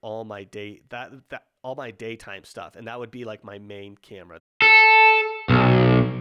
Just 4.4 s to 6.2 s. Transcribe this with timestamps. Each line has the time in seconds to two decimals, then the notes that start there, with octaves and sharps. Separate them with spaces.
4.62 A4
5.49 B1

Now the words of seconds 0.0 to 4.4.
all my day that that all my daytime stuff, and that would be like my main camera.